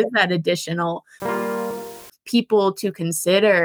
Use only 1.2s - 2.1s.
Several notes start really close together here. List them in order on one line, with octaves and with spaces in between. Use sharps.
G3 A#3 F4